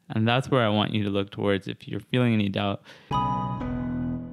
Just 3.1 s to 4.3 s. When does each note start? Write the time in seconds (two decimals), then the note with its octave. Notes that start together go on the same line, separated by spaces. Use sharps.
3.11 B1 C#3 G#5 B5 D#6
3.60 E1 B3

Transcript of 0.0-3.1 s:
And that's where I want you to look towards if you're feeling any doubt